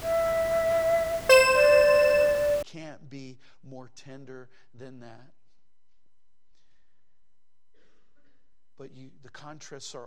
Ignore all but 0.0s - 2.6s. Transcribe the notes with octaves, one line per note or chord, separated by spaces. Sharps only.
E5
C5 E7
D5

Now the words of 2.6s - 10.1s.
can't be more tender than that. But you, the contrasts are